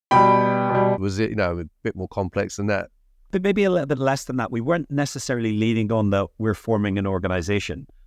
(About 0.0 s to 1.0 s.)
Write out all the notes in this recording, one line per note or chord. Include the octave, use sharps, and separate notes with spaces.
B2 G3 G5 B5
B2
G3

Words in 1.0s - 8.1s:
Was it, you know, a bit more complex than that? But maybe a little bit less than that. We weren't necessarily leading on that we're forming an organization